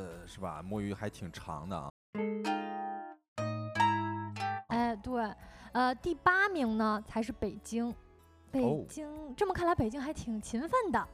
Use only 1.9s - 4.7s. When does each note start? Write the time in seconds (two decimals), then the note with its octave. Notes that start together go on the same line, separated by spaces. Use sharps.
2.15 G#3 A4
2.45 D#4 F4 G5
3.38 A2 D#4 D#5
3.75 G#2 E4 A#5
4.36 A3 G4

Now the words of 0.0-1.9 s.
是吧？摸鱼还挺长的啊。